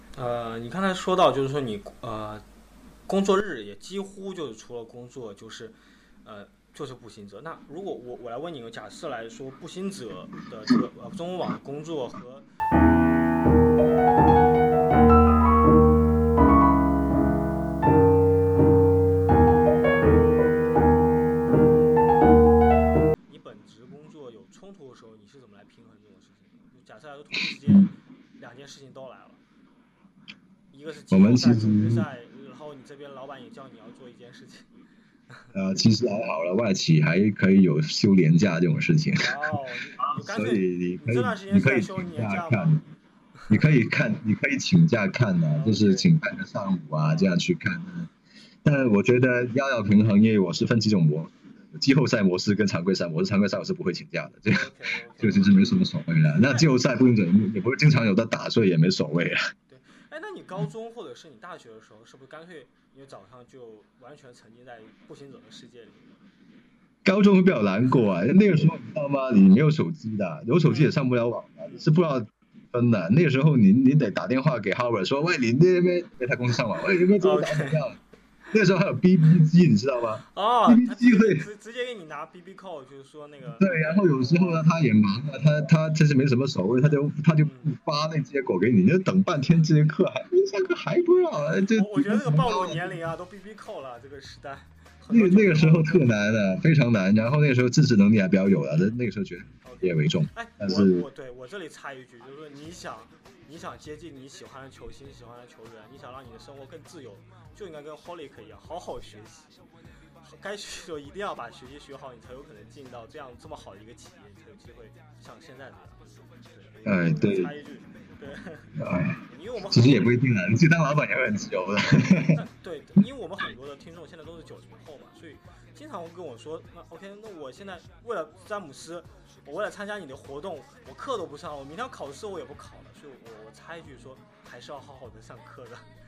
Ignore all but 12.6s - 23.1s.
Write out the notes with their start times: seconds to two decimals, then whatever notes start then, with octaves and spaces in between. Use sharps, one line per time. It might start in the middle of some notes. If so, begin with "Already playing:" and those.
Already playing: A5
12.72 E2 C#3 E3
13.45 E2 D#3
13.78 D#5
13.88 E5
13.98 F#5
14.07 G#5
14.18 E2 D#3 A5
14.28 G#5
14.36 F#5
14.55 F#5
14.72 E5
14.90 D#2 D#3 F#5
15.09 E6
15.27 D#6
15.41 B5
15.45 C#6
15.64 D#2 D#3
16.37 C#2 C#3 E3 B5
16.49 C#6
16.61 B5
17.10 C#2 C#3 E3
17.82 F#2 D#3 A5
18.56 F#2 D#3
19.29 E2 D#3 G#5
19.47 G#5
19.66 D#5
19.84 C#5
20.02 E2 D#3 A4
20.39 B4
20.75 E2 D#3 G#5
21.48 E2 D#3
21.96 A5
22.09 G#5
22.21 D#2 D#3 F#5
22.46 G#5
22.61 F#5
22.70 E5
22.95 D#3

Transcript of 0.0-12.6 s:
呃，你刚才说到就是说你呃，工作日也几乎就是除了工作就是呃就是步行者。那如果我我来问你个，假设来说步行者的这个呃中文网的工作和